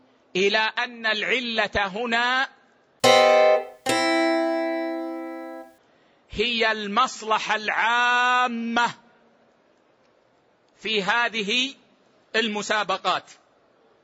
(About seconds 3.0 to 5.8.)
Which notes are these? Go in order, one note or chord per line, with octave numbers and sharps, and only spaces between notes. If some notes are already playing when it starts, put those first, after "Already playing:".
B3 G4 A4 C5 D#5
C4 E4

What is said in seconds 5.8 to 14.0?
هي المصلحة العامة في هذه المسابقات.